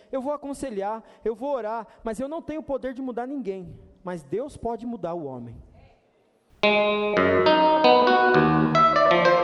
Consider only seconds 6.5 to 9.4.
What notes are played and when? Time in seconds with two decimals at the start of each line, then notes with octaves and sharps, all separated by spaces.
6.63 G#3
7.17 F#2
7.46 D#4
7.84 B3
8.07 F#4
8.34 D#2
8.75 E5
8.96 D5
9.11 F3
9.25 C5